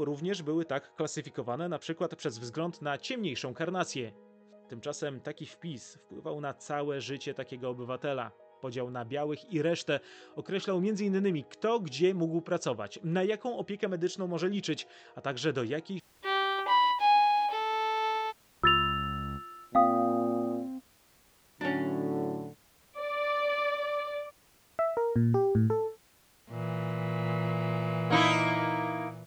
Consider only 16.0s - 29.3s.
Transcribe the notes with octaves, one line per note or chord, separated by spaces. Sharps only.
G4
B5
G#5
A4
C#2 F4 E6 A6 F7
A#2 C4 F5 G5 D#6
A2 D3 F#3 C#4 D4
D5
E5
A#4
A#2
G4
A2
A4
A#2 E3
A#3 D#4 E4